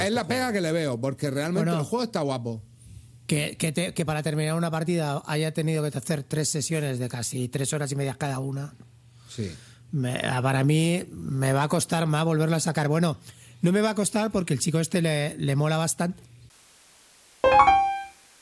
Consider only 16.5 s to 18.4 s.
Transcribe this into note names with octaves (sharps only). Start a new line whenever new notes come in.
C5
G#5
C#6
G5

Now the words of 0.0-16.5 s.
a Es este la juego. pega que le veo, porque realmente Bueno. el juego está guapo. Que, que, te- que para terminar una partida haya tenido que hacer tres sesiones de casi tres horas y media cada una. Sí. me- para mí me va a costar más volverlo a sacar. Bueno, no me va a costar porque el chico este le, le mola bastante